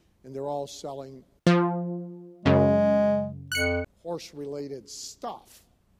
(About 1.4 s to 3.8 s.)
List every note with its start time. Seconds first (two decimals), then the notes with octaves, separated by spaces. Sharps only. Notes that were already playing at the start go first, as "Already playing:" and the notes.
1.47 F3
2.45 F#2 C#3 G#3
3.52 F2 F#6 C#7